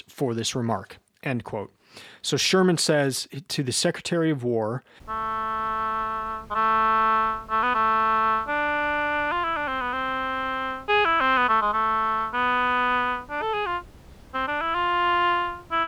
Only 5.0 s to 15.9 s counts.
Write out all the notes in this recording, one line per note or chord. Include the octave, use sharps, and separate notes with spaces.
A3
G#3
A3
A3
B3
A3
D4
F4
E4
D4
C4
B3
C4
G#4
E4
C4
B3
A3
G#3
A3
B3
D4
A4
G#4
F4
C4
D4
E4
F4
E4